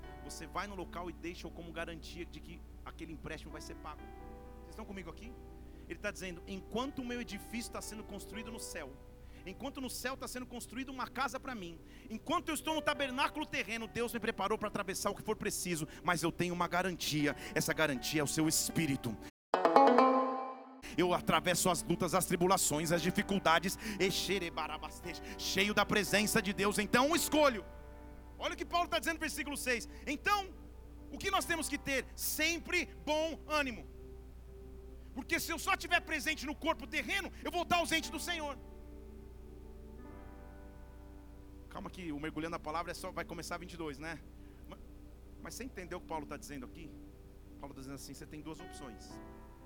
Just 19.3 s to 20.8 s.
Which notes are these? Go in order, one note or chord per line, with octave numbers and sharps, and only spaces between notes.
F#3
E3
C#4
B3
C4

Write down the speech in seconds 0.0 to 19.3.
você vai no local e deixa como garantia de que aquele empréstimo vai ser pago. Vocês estão comigo aqui? Ele está dizendo: enquanto o meu edifício está sendo construído no céu, enquanto no céu está sendo construída uma casa para mim, enquanto eu estou no tabernáculo terreno, Deus me preparou para atravessar o que for preciso, mas eu tenho uma garantia, essa garantia é o seu espírito.